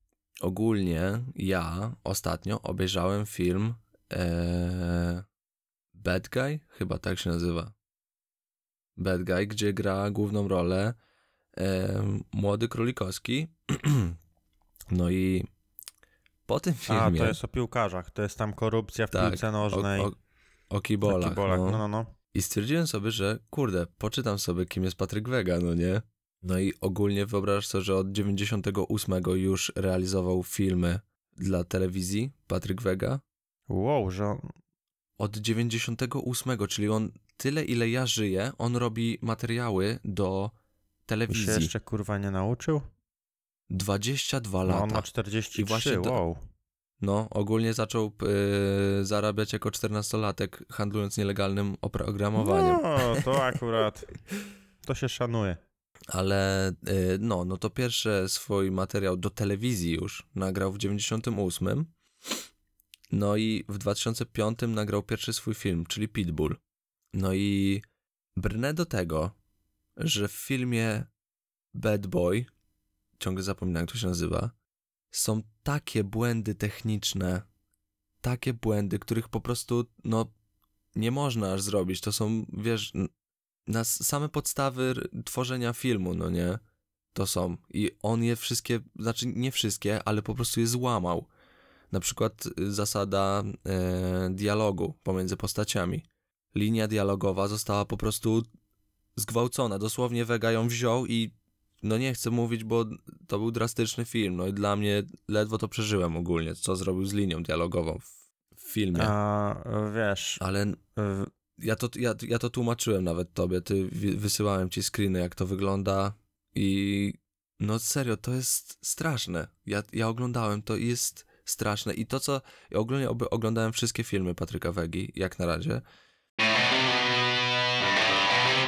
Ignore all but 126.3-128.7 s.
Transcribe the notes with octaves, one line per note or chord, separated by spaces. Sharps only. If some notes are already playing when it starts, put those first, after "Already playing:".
A2
B2
C3
B2
G2
A2
G2
B2
C3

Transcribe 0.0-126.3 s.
ogólnie ja ostatnio obejrzałem film e, Bad Guy, chyba tak się nazywa. Bad Guy, gdzie gra główną rolę e, młody Królikowski. no i po tym filmie... A, to jest o piłkarzach, to jest tam korupcja w Tak, piłce nożnej, o, o, o kibolach, o kibolach, no. no, no, no. I stwierdziłem sobie, że kurde, poczytam sobie, kim jest Patryk Wega, no nie? No i ogólnie wyobrażasz sobie, że od 98 już realizował filmy dla telewizji Patryk Wega. Wow, że on, Od 98, czyli on tyle ile ja żyję, on robi materiały do i się telewizji. jeszcze kurwa nie nauczył? 22 No, on ma lata. 43, I właśnie to- wow. No, ogólnie zaczął yy, zarabiać jako 14-latek, handlując nielegalnym oprogramowaniem. No, to akurat, to się szanuje. Ale y, no, no to pierwszy swój materiał do telewizji już nagrał w 98. No i w 2005 nagrał pierwszy swój film, czyli Pitbull. No i brnę do tego, że w filmie Bad Boy, ciągle zapominam jak to się nazywa, są takie błędy techniczne, takie błędy, których po prostu, no, nie można aż zrobić. To są, wiesz, na same podstawy tworzenia filmu, no nie? To są. I on je wszystkie, znaczy nie wszystkie, ale po prostu je złamał. Na przykład y, zasada e, dialogu pomiędzy postaciami. Linia dialogowa została po prostu zgwałcona. Dosłownie Vega ją wziął i no nie chcę mówić, bo to był drastyczny film. No i dla mnie ledwo to przeżyłem ogólnie, co zrobił z linią dialogową w, filmie. A wiesz, Ale ja to, ja, ja to tłumaczyłem nawet tobie, ty wysyłałem ci screeny, jak to wygląda i no serio, to jest straszne. Ja, ja oglądałem, to jest straszne i to, co, ja ogólnie oglądałem wszystkie filmy Patryka Wegi, jak na razie